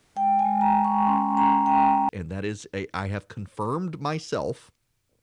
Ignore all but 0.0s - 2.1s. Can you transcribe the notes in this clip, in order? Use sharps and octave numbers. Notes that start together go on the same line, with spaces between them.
G#3 G5
G#5
G#3
A#5
G#3
C#6
C#4 C6
C#4 A#5
C#4 G5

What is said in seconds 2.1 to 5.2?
And that is, a, I have confirmed myself